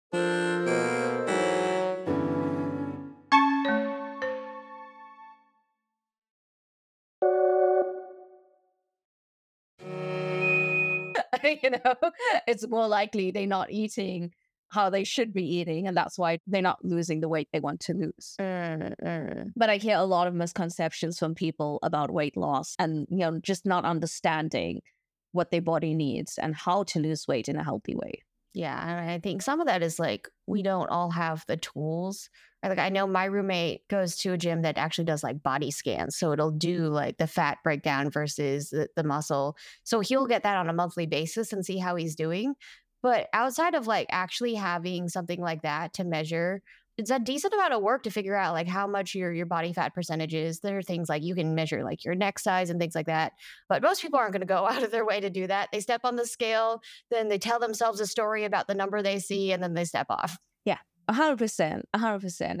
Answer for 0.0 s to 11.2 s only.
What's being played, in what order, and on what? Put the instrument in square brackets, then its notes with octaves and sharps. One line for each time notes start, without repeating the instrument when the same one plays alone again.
[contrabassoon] F3 [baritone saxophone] D4 [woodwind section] A4 A#4 C5
[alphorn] B2 [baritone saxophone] A#3
[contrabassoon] G#2 [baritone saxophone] E3 [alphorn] F#3
[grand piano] G2 D3 B3 [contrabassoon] E3 [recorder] C#4
[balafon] C#4 [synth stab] A5 C#6
[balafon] A3 C#5
C5
[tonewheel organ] F#4 C#5 D5 F#5
[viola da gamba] D#3 F#3
[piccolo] D#7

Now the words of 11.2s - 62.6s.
you know, it's more likely they're not eating how they should be eating, and that's why they're not losing the weight they want to lose. Mm, mm. But I hear a lot of misconceptions from people about weight loss and you know just not understanding what their body needs and how to lose weight in a healthy way. Yeah, and I think some of that is like we don't all have the tools. Like I know my roommate goes to a gym that actually does like body scans, so it'll do mm. like the fat breakdown versus the, the muscle. So he'll get that on a monthly basis and see how he's doing. But outside of like actually having something like that to measure, it's a decent amount of work to figure out like how much your your body fat percentage is. There are things like you can measure like your neck size and things like that. But most people aren't going to go out of their way to do that. They step on the scale, then they tell themselves a story about the number they see, and then they step off. Yeah. A hundred percent, a hundred percent.